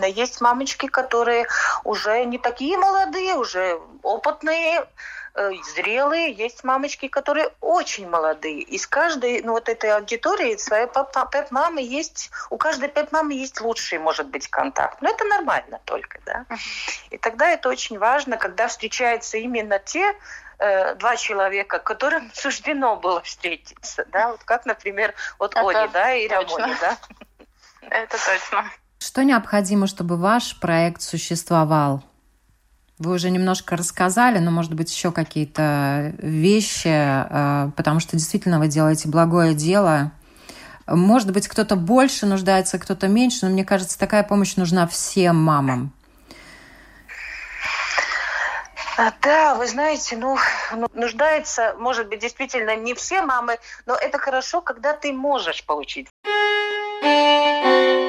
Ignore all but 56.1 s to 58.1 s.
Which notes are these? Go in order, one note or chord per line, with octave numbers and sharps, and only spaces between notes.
G#4
D4 D5
C4 F#4